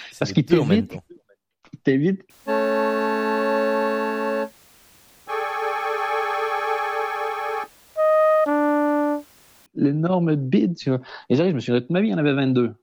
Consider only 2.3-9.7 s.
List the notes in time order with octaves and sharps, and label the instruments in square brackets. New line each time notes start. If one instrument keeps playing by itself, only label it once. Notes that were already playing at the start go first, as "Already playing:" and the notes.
[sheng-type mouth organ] A3 C#4 C#5 A5
[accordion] G#4 A4 D5 G5 G#5 C#6
[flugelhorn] D#5
D4